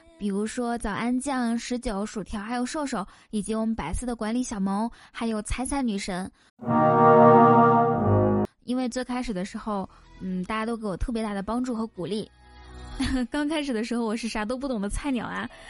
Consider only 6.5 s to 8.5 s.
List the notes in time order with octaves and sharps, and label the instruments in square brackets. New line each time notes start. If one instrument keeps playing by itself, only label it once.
[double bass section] B2 D#3 [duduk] A#3
[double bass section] G#1 G#2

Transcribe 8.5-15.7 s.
因为最开始的时候，嗯，大家都给我特别大的帮助和鼓励。刚开始的时候，我是啥都不懂的菜鸟啊，